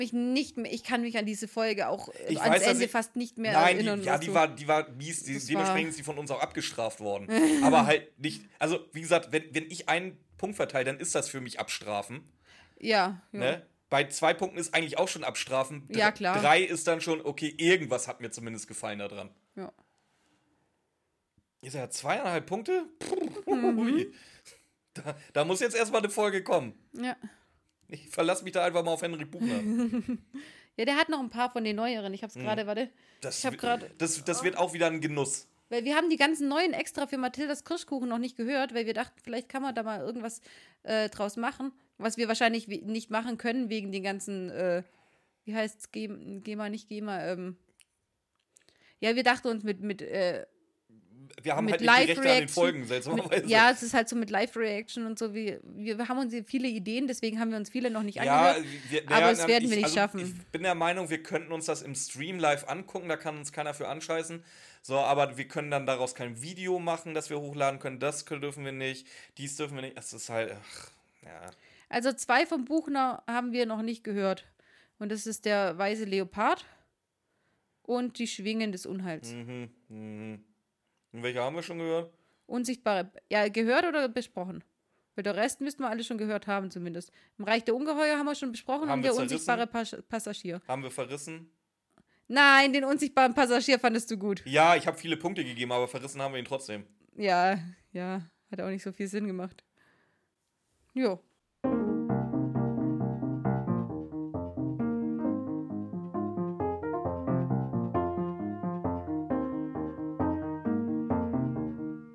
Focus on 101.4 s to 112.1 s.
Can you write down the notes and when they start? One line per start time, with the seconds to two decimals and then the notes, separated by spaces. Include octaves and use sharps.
101.64 D#2 C4
101.72 A#3
101.79 G#3
101.87 D#3 A#3
102.09 C2
102.32 C3 D#3
102.55 C2 A#3
102.77 C3 D#3
103.00 C2
103.22 C3 D#3
103.45 C2
103.67 A#2 F3
103.90 D#2
104.12 D#3
104.34 F2
104.57 C3 D#3
104.79 D#2 A#3
105.02 D#3
105.19 D#4
105.24 G#2 C4
105.47 D#3
105.70 G#2
105.93 F3
106.14 G#2 F4
106.37 F3
106.60 F2 G#4
106.82 D#3 A#4
106.93 F4
107.05 F2 C4
107.27 C3 F3
107.50 C2
107.73 A#2 F3
107.94 F2 F4
108.17 F3
108.39 G#2
108.63 F3
108.84 F2
109.07 D#3
109.30 D#2 C4
109.52 D#3
109.75 D#2
109.98 D#3
110.20 F2 D#4
110.42 D#3
110.65 G#2 A#3
110.88 D#3
111.10 F2 A#3
111.33 C3 D#3
111.56 D#2
111.78 D#3